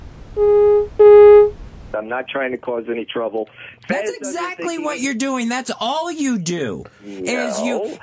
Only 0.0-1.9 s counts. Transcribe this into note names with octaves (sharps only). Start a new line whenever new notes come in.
G#4
G#4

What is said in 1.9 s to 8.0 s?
I'm not trying to cause any trouble. That's Fez exactly what you're doing. That's all you do. Is you No.